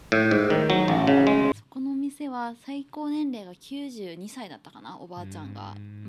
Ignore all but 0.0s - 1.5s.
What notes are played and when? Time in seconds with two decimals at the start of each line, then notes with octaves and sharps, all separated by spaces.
0.12 A2
0.31 G#2
0.50 D#3
0.70 F#3
0.88 A1
1.07 C#3
1.27 G#3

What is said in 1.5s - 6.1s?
そこのお店は最高年齢が92歳だったかなおばあちゃんが。うん。